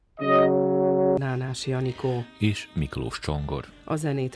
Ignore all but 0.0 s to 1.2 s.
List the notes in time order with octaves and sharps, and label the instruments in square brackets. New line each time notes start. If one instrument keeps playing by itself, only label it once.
[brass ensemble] C#3 F#3 D#5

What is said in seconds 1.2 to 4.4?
Nánás Janikó és Miklós Csongor. A zenét